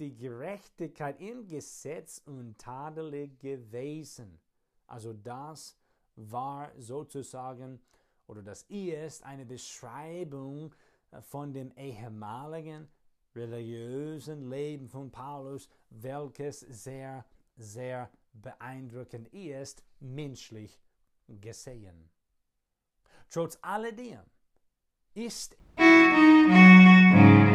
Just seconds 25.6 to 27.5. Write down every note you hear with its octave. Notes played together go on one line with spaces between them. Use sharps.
E4 F#4
D#4
F#3 F#4
G#2 C#3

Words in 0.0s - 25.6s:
die Gerechtigkeit im Gesetz untadelige Wesen. Also das war sozusagen, oder das ist eine Beschreibung von dem ehemaligen religiösen Leben von Paulus, welches sehr, sehr beeindruckend ist, menschlich gesehen. Trotz alledem ist